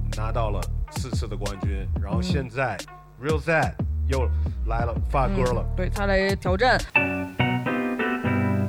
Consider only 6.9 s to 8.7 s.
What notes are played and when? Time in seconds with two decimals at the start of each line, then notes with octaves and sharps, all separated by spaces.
6.96 F#2 F3 C#4 F#4 D5 A5
7.39 B2 F#3 F#5 A#5
7.66 B3 C4 D#4 F4 G4
7.99 A3 B3 C4 F#4 G4 A4
8.24 G2 B2 G3 B3 C4 E4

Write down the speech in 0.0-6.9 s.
拿到了四次的冠军，然后现在 Real Z 又来了发歌了。对他来挑战。